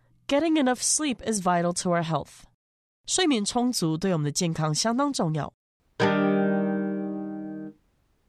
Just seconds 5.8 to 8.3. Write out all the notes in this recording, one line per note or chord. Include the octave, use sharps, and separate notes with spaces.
D#3 G3 D4